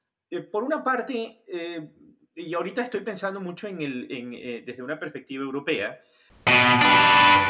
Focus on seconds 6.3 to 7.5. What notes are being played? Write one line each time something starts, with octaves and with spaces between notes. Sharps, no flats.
B2
D4 B4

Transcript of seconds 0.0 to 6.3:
eh, por una parte, eh, y ahorita estoy pensando mucho en el, eh, desde una perspectiva europea,